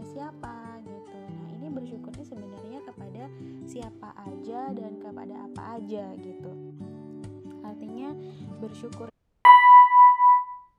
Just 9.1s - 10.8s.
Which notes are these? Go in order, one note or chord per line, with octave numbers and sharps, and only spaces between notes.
B5